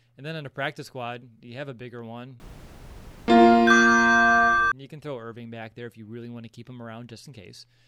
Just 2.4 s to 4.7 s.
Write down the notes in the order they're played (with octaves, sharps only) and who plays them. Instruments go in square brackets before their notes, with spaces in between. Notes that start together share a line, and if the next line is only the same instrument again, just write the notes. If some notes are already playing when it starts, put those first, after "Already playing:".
[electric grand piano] A#3 F4
[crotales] D6 G6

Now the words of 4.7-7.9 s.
You can throw Irving back there if you really want to keep him around just in case.